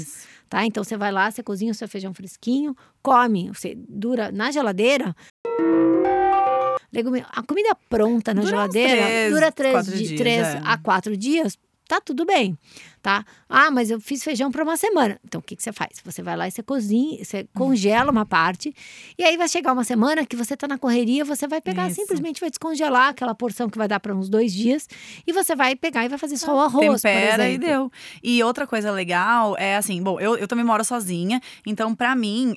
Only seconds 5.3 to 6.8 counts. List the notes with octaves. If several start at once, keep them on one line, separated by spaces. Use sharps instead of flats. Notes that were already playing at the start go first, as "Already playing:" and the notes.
A#4
E4
C5
F#4
G5
D6
C5
D6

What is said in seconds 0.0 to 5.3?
Isso. Tá? Então você vai lá, você cozinha o seu feijão fresquinho, come, você dura na geladeira,